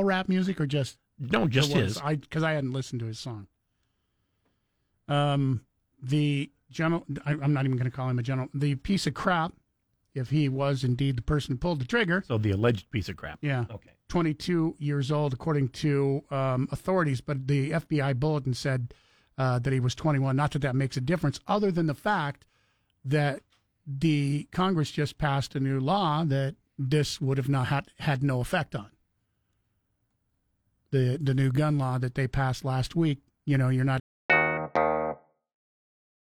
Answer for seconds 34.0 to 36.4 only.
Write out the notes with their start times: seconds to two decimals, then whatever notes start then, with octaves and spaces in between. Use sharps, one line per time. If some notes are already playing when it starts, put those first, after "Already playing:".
34.30 D#2 D#3 F#4
34.75 D#2 D#3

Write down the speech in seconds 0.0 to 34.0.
rap music or just No, just his. I because I hadn't listened to his song. Um, the general. I, I'm not even going to call him a general. The piece of crap, if he was indeed the person who pulled the trigger. So the alleged piece of crap. Yeah. Okay. 22 years old, according to um, authorities, but the FBI bulletin said uh, that he was 21. Not that that makes a difference, other than the fact that the Congress just passed a new law that this would have not had, had no effect on. The the new gun law that they passed last week. You know, you're not